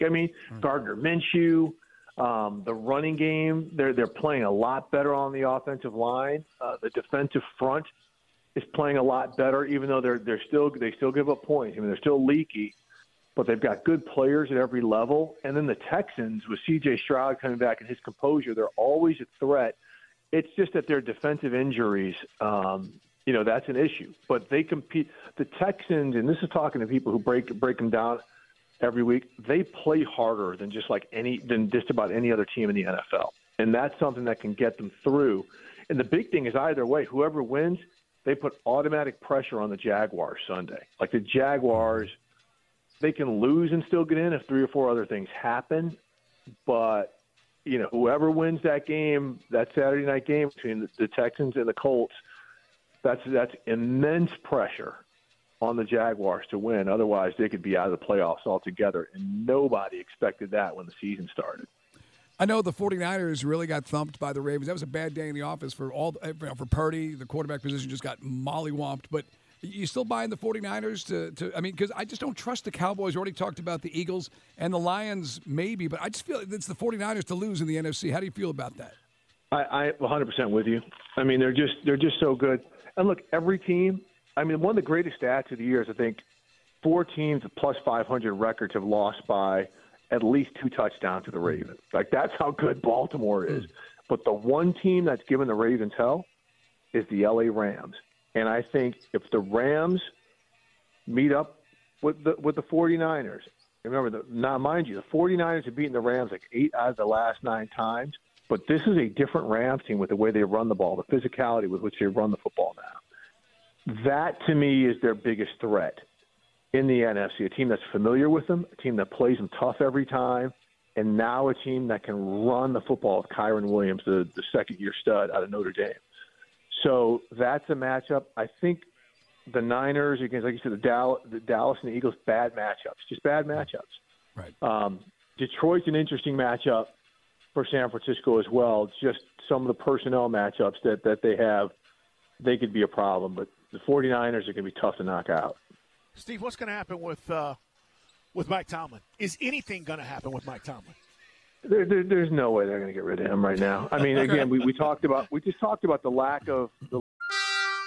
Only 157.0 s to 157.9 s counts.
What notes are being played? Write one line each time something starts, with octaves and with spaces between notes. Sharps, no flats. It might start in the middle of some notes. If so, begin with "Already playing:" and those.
F6
G4 D#6
F6
D6